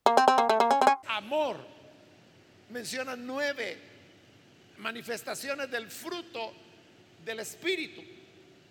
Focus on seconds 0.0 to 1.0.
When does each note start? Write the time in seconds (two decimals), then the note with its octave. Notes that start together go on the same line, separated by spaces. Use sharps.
0.06 A#3
0.17 C4
0.28 C4
0.38 A#3
0.49 A3
0.60 A#3
0.71 C#4
0.81 C4
0.87 C#4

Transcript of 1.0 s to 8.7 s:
amor. Menciona nueve manifestaciones del fruto del Espíritu.